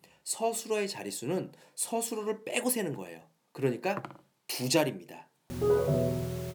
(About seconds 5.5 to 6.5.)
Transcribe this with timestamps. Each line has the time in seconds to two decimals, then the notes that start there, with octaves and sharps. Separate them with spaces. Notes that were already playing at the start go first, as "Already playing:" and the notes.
Already playing: E2 B2 F#3
5.61 G#4
5.70 B4
5.78 C#5
5.87 E2 B2 F#3 E5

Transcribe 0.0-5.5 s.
서술어의 자릿수는 서술어를 빼고 세는 거예요. 그러니까 두 자리입니다.